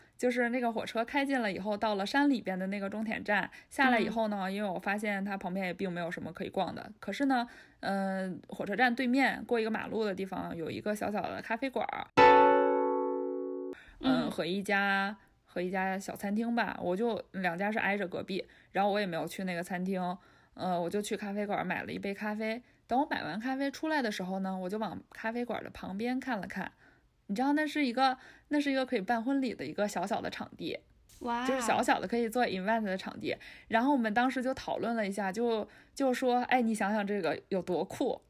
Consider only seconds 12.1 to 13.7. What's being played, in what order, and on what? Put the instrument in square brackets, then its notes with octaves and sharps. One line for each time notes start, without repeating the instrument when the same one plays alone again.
[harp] C#4 F#4 A4 B4 C#5 A5